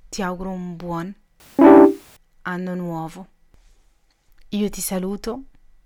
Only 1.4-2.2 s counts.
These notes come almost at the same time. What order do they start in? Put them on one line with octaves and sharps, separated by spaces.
C#4 E4 D4 G4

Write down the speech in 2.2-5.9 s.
anno nuovo. Io ti saluto,